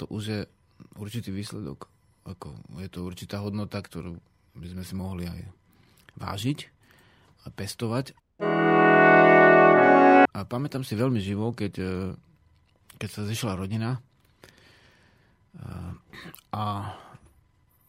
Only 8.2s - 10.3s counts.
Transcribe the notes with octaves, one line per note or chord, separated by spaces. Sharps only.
E3 G#3 D4 F#4
B2 G#3 C#4 F#4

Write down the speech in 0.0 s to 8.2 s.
To už je určitý výsledok. Ako, je to určitá hodnota, ktorú by sme si mohli aj vážiť a pestovať.